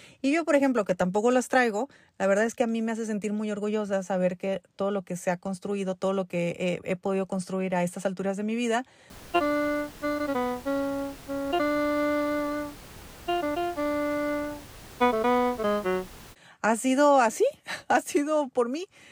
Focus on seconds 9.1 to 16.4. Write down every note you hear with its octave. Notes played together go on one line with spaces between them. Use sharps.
F4
D4
D4
D4
C#4
B3
C#4
C#4
F4
D4
F4
D4
F4
D4
B3
A3
B3
A3
G#3
F#3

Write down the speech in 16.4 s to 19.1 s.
ha sido así, ha sido por mí.